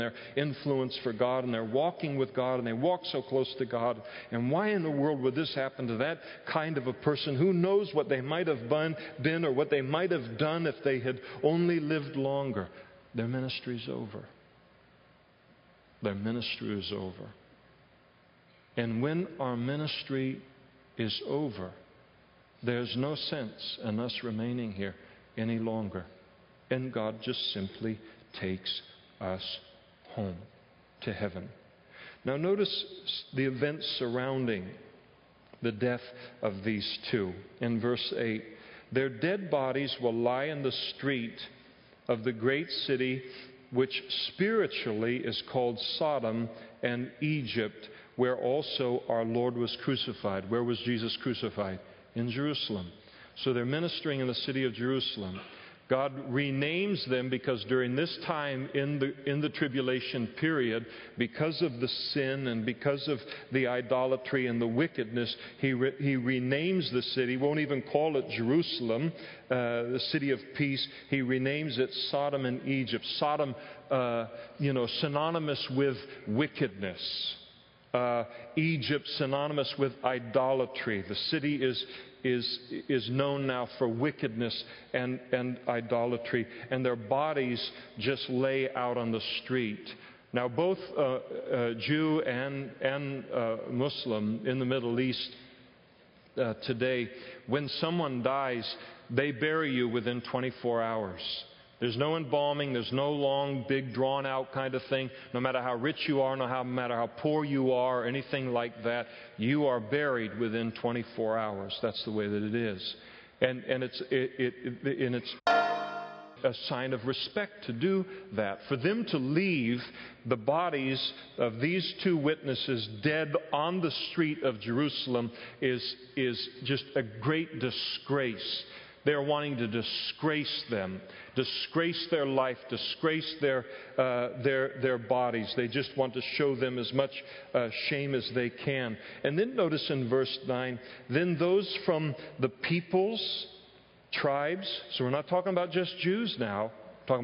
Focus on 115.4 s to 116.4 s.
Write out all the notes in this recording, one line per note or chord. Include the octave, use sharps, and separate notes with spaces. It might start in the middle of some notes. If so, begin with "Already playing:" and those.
D#3 G#3 F4